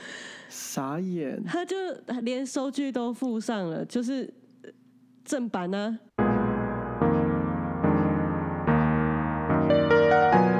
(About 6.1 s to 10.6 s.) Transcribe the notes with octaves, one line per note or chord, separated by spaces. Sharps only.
B1 A#2 G#3 B3 G#4
F2 D#3 A#3
F2 D#3 G#3 D4
D#2 D#3 A#3 D#4
F#2 D#3 A#3 D#4
D5
A#4
F#5
F#5
B2 F#3 B3 F4 G#5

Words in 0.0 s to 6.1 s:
傻眼，他就连收据都附上了，就是正版呢。